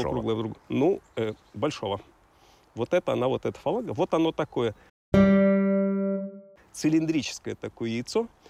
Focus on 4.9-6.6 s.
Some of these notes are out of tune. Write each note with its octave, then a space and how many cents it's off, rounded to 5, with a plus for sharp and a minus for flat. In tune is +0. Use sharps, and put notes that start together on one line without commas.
G3 +0 D5 -5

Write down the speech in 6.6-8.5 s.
цилиндрическое такое яйцо,